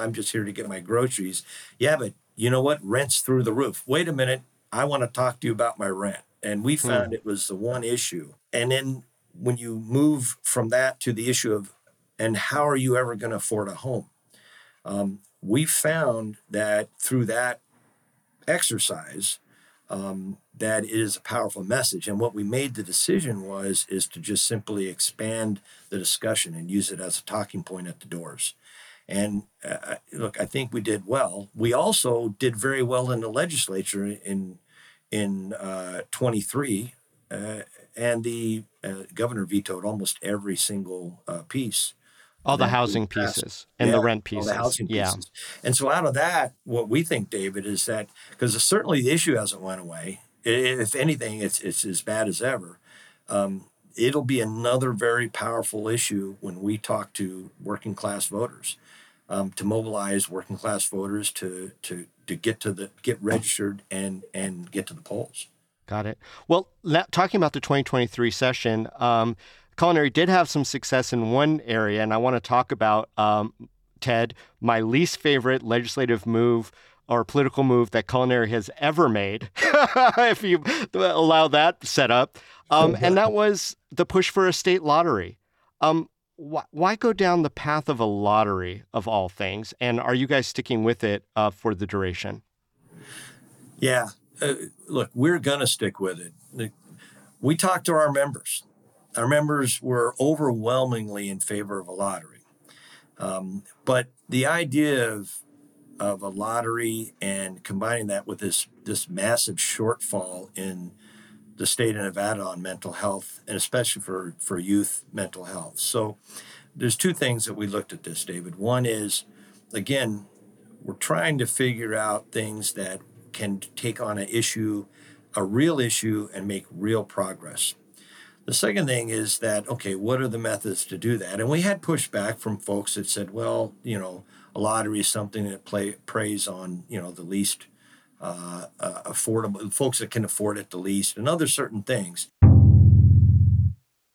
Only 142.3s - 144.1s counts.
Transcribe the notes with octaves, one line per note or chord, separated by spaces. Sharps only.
F2 G#2 C3